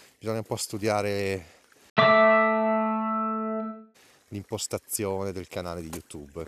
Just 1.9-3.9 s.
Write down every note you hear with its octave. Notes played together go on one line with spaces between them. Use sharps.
A3 E5 D6